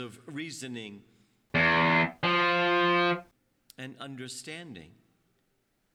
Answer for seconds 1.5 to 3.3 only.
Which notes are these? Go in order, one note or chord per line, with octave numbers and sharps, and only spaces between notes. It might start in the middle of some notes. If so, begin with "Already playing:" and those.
E2
F3